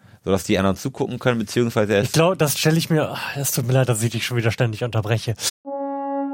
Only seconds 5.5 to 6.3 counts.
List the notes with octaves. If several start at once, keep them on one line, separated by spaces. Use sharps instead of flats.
C#4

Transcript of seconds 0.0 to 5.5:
Sodass die anderen zugucken können, beziehungsweise Ich glaube, das stelle ich mir, es tut mir leid, dass ich dich schon wieder ständig unterbreche.